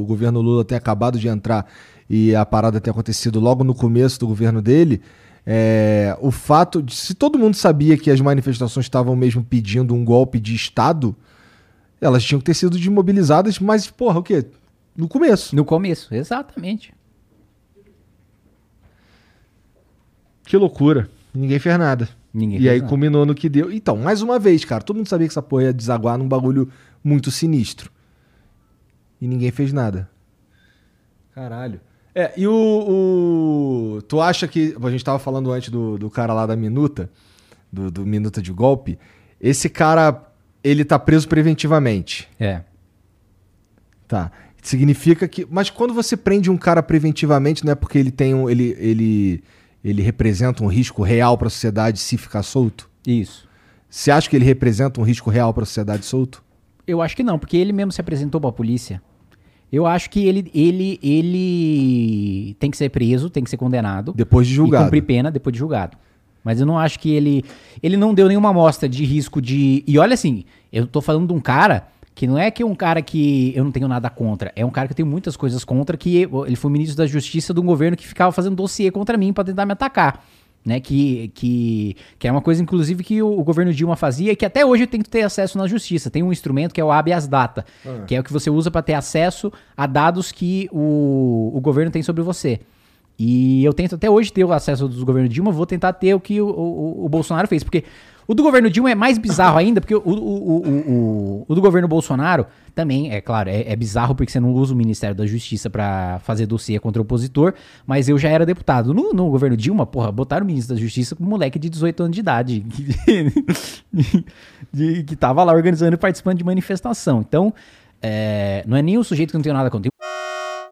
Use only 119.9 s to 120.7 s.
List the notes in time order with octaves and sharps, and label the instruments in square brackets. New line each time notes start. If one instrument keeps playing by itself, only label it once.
[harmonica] F#4 D#5 F5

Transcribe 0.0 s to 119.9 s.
governo Lula tenha acabado de entrar e a parada tenha acontecido logo no começo do governo dele, É, o fato de. Se todo mundo sabia que as manifestações estavam mesmo pedindo um golpe de Estado, elas tinham que ter sido desmobilizadas, mas, porra, o quê? No começo. No começo, exatamente. Que loucura. Ninguém fez nada. Ninguém e aí nada. culminou no que deu. Então, mais uma vez, cara, todo mundo sabia que essa porra ia desaguar num bagulho muito sinistro. E ninguém fez nada. Caralho. É, e o, o- Tu acha que. A gente tava falando antes do, do cara lá da minuta, do, do minuta de golpe. Esse cara, ele tá preso preventivamente. É. Tá. Significa que. Mas quando você prende um cara preventivamente, não é porque ele tem um. Ele, ele, ele representa um risco real pra sociedade se ficar solto? Isso. Você acha que ele representa um risco real pra sociedade solto? Eu acho que não, porque ele mesmo se apresentou pra polícia. Eu acho que ele, ele, ele tem que ser preso, tem que ser condenado. Depois de E julgado. cumprir pena depois de julgado. Mas eu não acho que ele. Ele não deu nenhuma amostra de risco de. E olha assim, eu tô falando de um cara que não é que um cara que eu não tenho nada contra. É um cara que eu tenho muitas coisas contra, que ele foi ministro da Justiça de um governo que ficava fazendo dossiê contra mim pra tentar me atacar. Né, que, que, que é uma coisa, inclusive, que o, o governo Dilma fazia e que até hoje eu tenho que ter acesso na justiça. Tem um instrumento que é o habeas data, que é o que você usa para ter acesso a dados que o, o governo tem sobre você. E eu tento até hoje ter o acesso dos governos Dilma, vou tentar ter o que o, o- o Bolsonaro fez. Porque o do governo Dilma é mais bizarro ainda, porque o, o, o, o, do governo Bolsonaro também, é claro, é, é bizarro porque você não usa o Ministério da Justiça pra fazer dossiê contra o opositor, mas eu já era deputado. No, no governo Dilma, porra, botaram o ministro da Justiça com um moleque de 18 anos de idade, que, de- que tava lá organizando e participando de manifestação. Então, é, não é nem o sujeito que não tem nada contra,